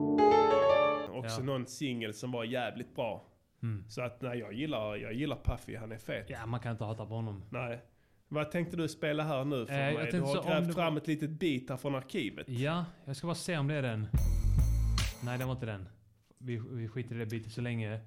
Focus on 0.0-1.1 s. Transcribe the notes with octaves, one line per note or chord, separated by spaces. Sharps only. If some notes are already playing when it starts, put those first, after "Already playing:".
Already playing: F#2 D3 A3 D4
G#4
A4
C#5
C#5
D5